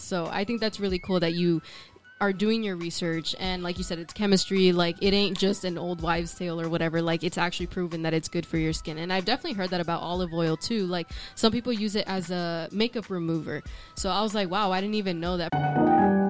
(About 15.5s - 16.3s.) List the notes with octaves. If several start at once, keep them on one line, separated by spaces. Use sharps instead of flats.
D3 F#5
F#5
F3 A#3 D#4 F#5
G5
G3 G#5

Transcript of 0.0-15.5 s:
So I think that's really cool that you are doing your research and like you said it's chemistry like it ain't just an old wives tale or whatever like it's actually proven that it's good for your skin. And i've definitely heard that about olive oil too. Like some people use it as a makeup remover. So i was like wow i didn't even know that.